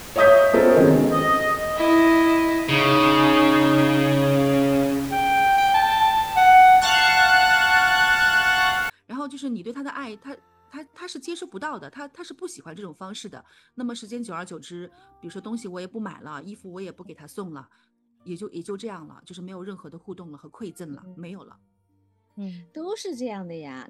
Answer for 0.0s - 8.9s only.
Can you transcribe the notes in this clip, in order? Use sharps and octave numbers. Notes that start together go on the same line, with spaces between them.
C#5 D#5 E5 D#6 G6 B6
B3 C#4 F4 A4 A#4 C5
F#2 C3 D#3 G#3 D#4
D#5
E4 D#5
C#3 D#4
G5
G5
A5
F#5
F5 F#5 A5 C#6 F#6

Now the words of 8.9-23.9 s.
然后就是你对她的爱，她。他他是接受不到的，他他是不喜欢这种方式的。那么时间久而久之，比如说东西我也不买了，衣服我也不给他送了，也就也就这样了，就是没有任何的互动了和馈赠了，嗯没有了。嗯，都是这样的呀。